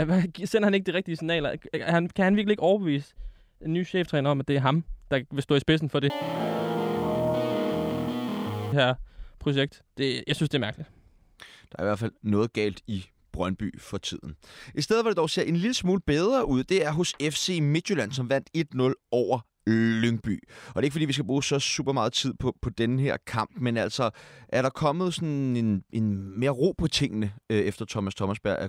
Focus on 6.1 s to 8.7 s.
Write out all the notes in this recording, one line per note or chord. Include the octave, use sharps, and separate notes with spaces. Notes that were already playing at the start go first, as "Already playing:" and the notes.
Already playing: C#3 D4
E3
B2
A#2 A3
E3
D3 G#3
E2
D#3
B2
D#3
B3
G#3
E2
B2
B3
G#3
G#2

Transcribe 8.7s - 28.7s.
her projekt? Det, jeg synes, det er mærkeligt. Der er i hvert fald noget galt i Brøndby for tiden. I stedet hvor det dog ser en lille smule bedre ud, det er hos FC Midtjylland, som vandt 1-0 over Lyngby. Og det er ikke fordi, vi skal bruge så super meget tid på, på denne her kamp, men altså, er der kommet sådan en, en mere ro på tingene, øh, efter Thomas Thomasberg er